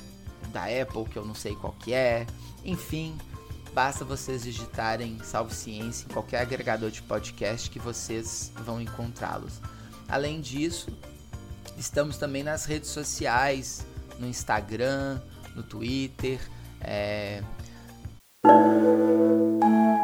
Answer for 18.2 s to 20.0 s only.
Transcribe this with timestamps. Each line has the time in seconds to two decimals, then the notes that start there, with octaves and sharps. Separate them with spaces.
18.45 A2 D#4 B4 D5
19.62 A3 G#5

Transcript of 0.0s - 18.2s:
da Apple, que eu não sei qual que é. Enfim, basta vocês digitarem Salve Ciência em qualquer agregador de podcast que vocês vão encontrá-los. Além disso, estamos também nas redes sociais, no Instagram, no Twitter, É,